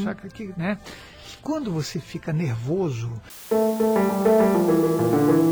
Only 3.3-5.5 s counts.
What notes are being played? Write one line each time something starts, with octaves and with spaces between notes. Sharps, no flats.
A3
A3
G3
G3
A3
G3
F3
E3
E3
A#2
D3
E3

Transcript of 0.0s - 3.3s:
chakra que, né? Quando você fica nervoso,